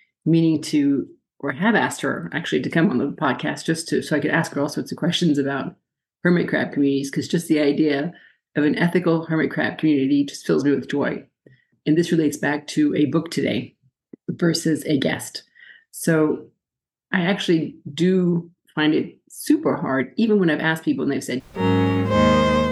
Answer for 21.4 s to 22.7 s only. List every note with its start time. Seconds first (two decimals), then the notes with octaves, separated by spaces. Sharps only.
21.56 G#2 F#3 C#4 A#4
22.09 D#2 D#3 G#3 C5